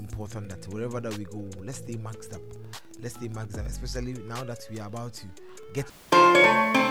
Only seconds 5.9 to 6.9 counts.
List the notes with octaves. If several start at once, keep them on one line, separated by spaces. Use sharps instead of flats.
F3 C5
C#5
A3
C4